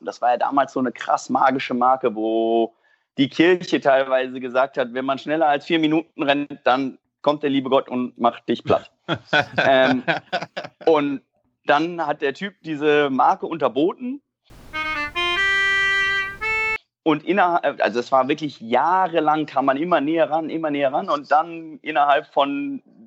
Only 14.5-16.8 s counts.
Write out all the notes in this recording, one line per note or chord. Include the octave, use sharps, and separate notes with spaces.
D#4
D#4
D4
F4
G4
A4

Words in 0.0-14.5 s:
Und das war ja damals so eine krass magische Marke, wo die Kirche teilweise gesagt hat, wenn man schneller als vier Minuten rennt, dann kommt der liebe Gott und macht dich platt. ähm, und dann hat der Typ diese Marke unterboten